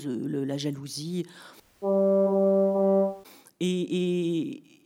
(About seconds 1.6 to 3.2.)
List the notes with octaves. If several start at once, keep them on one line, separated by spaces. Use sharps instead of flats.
G3
G3
G3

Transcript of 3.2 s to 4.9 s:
Et,